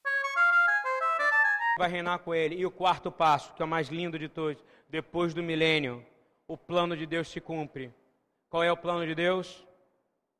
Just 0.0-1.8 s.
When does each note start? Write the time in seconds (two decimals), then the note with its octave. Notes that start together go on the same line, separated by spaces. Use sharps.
0.06 C#5
0.24 C#6
0.36 F5
0.52 F5
0.68 G#5
0.85 C5
1.01 E5
1.19 D5
1.32 A5
1.44 G#5
1.60 A#5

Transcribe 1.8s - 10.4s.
vai reinar com ele. E o quarto passo, que é o mais lindo de todos, depois do milênio, o plano de Deus se cumpre. Qual é o plano de Deus?